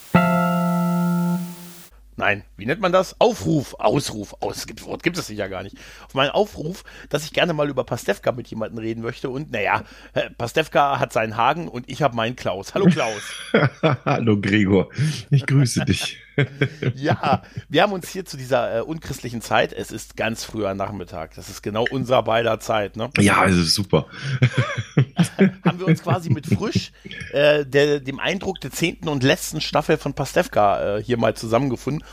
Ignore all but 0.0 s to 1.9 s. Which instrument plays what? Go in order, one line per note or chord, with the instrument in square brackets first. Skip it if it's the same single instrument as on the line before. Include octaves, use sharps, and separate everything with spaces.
[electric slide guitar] F3 E5 F5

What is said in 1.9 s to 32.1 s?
nein, wie nennt man das? Aufruf, Ausruf, aus, gibt, Wort gibt es ja gar nicht. Auf meinen Aufruf, dass ich gerne mal über Pastewka mit jemandem reden möchte und naja, Pastewka hat seinen Hagen und ich habe meinen Klaus. Hallo Klaus. Hallo Gregor, ich grüße dich. ja, wir haben uns hier zu dieser äh, unchristlichen Zeit, es ist ganz früher Nachmittag, das ist genau unser beider Zeit, ne? Ja, es ist super. haben wir uns quasi mit frisch äh, der, dem Eindruck der zehnten und letzten Staffel von Pastewka äh, hier mal zusammengefunden,